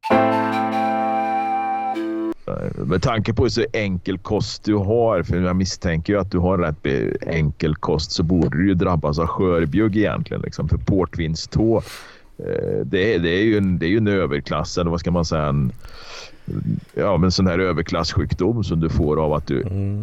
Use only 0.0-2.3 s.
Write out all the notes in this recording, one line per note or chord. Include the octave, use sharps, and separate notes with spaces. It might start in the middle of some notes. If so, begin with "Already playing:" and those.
A5
A2 A3 C4 E4 C5 G5
A5
G5
G5
E4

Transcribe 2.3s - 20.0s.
Med tanke på så enkel kost du har, för jag misstänker ju att du har rätt enkel kost, så borde du ju drabbas av skörbjugg egentligen. Liksom. För portvinstå, eh, det, är, det, är ju en, det är ju en överklass, eller vad ska man säga, en ja, men sån här överklassjukdom som du får av att du mm.